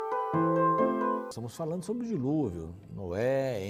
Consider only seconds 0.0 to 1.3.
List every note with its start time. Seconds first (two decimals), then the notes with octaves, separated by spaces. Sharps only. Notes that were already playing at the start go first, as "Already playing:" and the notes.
Already playing: G4 A4
0.11 B4
0.33 E3 C5
0.56 C5
0.78 A3 C4 F4 C5
1.01 B4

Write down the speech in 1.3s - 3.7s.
estamos falando sobre o dilúvio. Noé